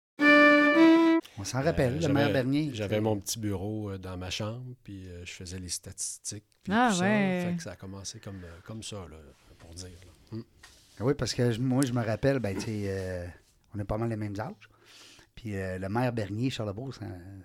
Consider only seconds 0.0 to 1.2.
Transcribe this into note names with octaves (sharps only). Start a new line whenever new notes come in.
D4 D5
E4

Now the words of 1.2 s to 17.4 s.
On s'en rappelle, Euh, le maire Bernier. J'avais mon petit bureau euh, dans ma chambre, puis euh, je faisais les statistiques. Puis Ah, tout ça. ouais. Fait que ça a commencé comme, comme ça, là, pour dire. là. Hmm. Oui, parce que moi, je me rappelle, ben, tu sais, euh, on a pas mal les mêmes âges. Puis euh, le maire Bernier, Charlebourg,